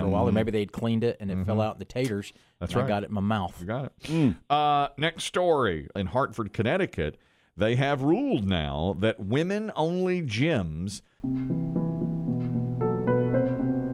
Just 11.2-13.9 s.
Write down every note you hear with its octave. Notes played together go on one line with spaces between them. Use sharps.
C3
E3
E3
E3
B2
B2
F#3 A4
B2 B4
C3 C5
C3